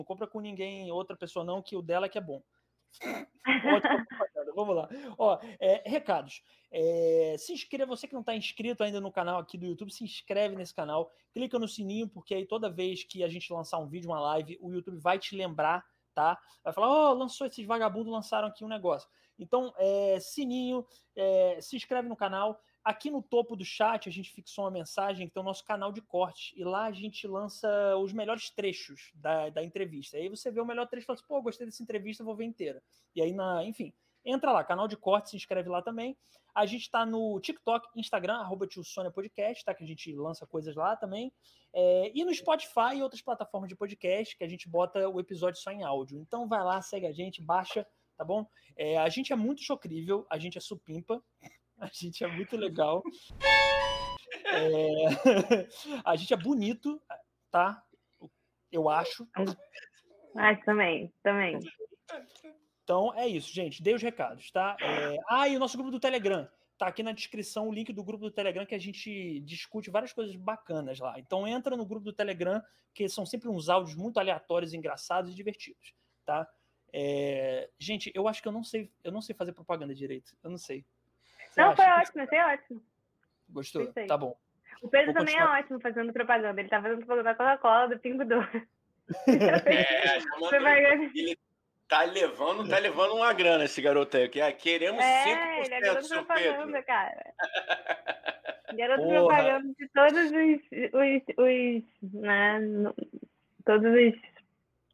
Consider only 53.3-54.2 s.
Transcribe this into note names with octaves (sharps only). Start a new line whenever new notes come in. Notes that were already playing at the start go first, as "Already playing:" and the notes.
C#5 A5
B5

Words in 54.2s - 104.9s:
É... A gente é bonito, tá? Eu acho. Ah, também, também. Então é isso, gente. Dei os recados, tá? É... Ah, e o nosso grupo do Telegram. Tá aqui na descrição o link do grupo do Telegram que a gente discute várias coisas bacanas lá. Então entra no grupo do Telegram, que são sempre uns áudios muito aleatórios, engraçados e divertidos, tá? É... Gente, eu acho que eu não sei, eu não sei fazer propaganda direito. Eu não sei. Você não, foi ótimo, foi ótimo. Gostou? Tá bom. O Pedro Vou também é continuar. é ótimo fazendo propaganda. Ele tá fazendo propaganda da Coca-Cola, do Pingo Doce. É, ele tá levando, tá levando uma grana esse garoto aí. Que é, queremos é, 5% ele é garoto propaganda, Pedro. cara. Garoto Porra. propaganda de todos os, os, os né, todos os